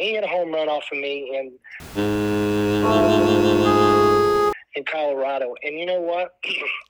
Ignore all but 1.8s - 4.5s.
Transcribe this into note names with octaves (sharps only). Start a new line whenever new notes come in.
G#2
F3 A3
G#4